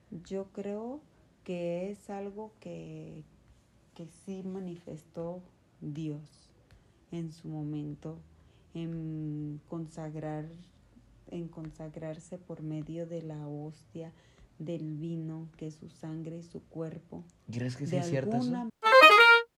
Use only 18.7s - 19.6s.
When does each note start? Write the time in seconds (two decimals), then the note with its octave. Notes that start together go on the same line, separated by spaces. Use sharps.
18.84 A4
18.93 C5
19.01 D#5
19.09 G#4
19.18 A#4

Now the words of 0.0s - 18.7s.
yo creo que es algo que, que sí manifestó Dios en su momento, en consagrar, en consagrarse por medio de la hostia, del vino, que es su sangre y su cuerpo. ¿Crees que sí de es cierto alguna eso?